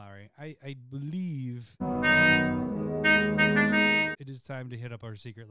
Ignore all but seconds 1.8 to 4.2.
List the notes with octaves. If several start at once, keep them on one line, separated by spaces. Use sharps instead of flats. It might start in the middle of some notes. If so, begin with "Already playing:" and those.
Already playing: G1 F#2 D#3 F#3 B3
D#4
D#2 D#3 G#3 B3
D#4
D#4
D4
D#4